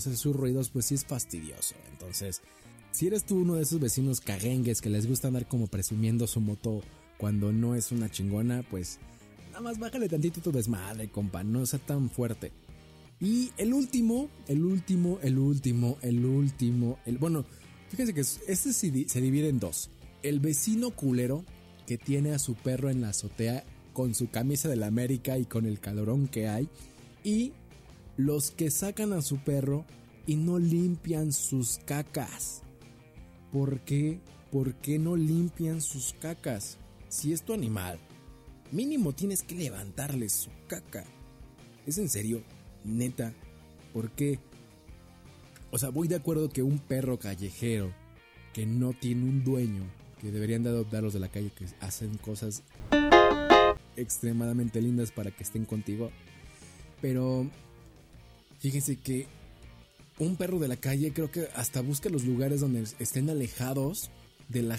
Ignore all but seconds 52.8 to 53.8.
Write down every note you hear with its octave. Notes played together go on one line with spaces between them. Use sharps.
D4
F4 G#4 C5 D#5
D4
F4 G#4 C5 D#5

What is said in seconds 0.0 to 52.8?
hace sus ruidos, pues sí es fastidioso. Entonces, si eres tú uno de esos vecinos caguengues que les gusta andar como presumiendo su moto cuando no es una chingona, pues nada más bájale tantito tu desmadre, compa, no sea tan fuerte. Y el último, el último, el último, el último, el bueno, fíjense que este se divide en dos. El vecino culero que tiene a su perro en la azotea con su camisa de la América y con el calorón que hay. Y los que sacan a su perro y no limpian sus cacas. ¿Por qué? ¿Por qué no limpian sus cacas? Si es tu animal, mínimo tienes que levantarle su caca. ¿Es en serio? Neta. ¿Por qué? O sea, voy de acuerdo que un perro callejero que no tiene un dueño que deberían de adoptarlos de la calle, que hacen cosas